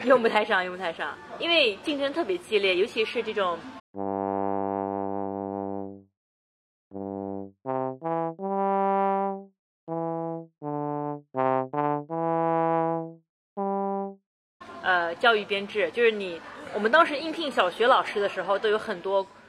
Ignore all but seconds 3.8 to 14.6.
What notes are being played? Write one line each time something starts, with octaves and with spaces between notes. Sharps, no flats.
G2
G2
C3
E3
G3
E3
D3
C3
D3
E3
G3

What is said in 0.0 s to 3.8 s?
用不太上，用不太上，因为竞争特别激烈，尤其是这种